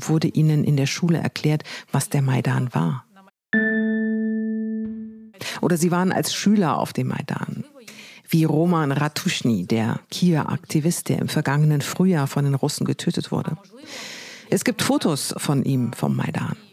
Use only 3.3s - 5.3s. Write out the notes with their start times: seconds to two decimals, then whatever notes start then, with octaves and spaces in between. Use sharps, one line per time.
3.53 A3 A6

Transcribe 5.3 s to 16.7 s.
Oder sie waren als Schüler auf dem Maidan wie Roman Ratuschny, der Kiewer Aktivist, der im vergangenen Frühjahr von den Russen getötet wurde. Es gibt Fotos von ihm vom Maidan.